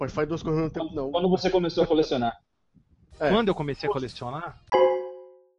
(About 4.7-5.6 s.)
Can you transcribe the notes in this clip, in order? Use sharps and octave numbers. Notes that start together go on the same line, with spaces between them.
F#4 C5 G#5 B5